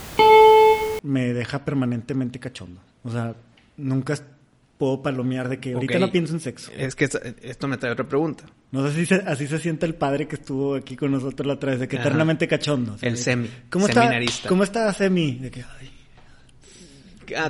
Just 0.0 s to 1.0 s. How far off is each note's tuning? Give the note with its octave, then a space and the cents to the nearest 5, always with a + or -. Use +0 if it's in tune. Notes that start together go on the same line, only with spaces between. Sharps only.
A4 -15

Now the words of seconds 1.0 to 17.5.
me deja permanentemente cachondo. O sea, nunca puedo palomear de que ahorita no pienso en sexo. Es que esto me trae otra pregunta. No sé si así se siente el padre que estuvo aquí con nosotros la otra vez, de que eternamente cachondo. el semi, ¿cómo seminarista. Está, ¿Cómo está Semi? De que, ay, ah,